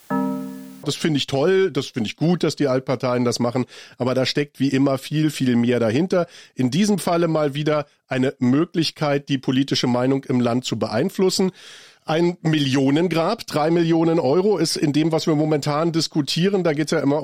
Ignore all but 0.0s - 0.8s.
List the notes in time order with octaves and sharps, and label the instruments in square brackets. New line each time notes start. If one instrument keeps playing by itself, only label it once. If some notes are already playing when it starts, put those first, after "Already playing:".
[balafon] D#3 G3 C4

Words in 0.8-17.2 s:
das finde ich toll, das finde ich gut, dass die Altparteien das machen, aber da steckt wie immer viel, viel mehr dahinter. In diesem Falle mal wieder eine Möglichkeit, die politische Meinung im Land zu beeinflussen ein Millionengrab. Drei Millionen Euro ist in dem, was wir momentan diskutieren, da geht es ja immer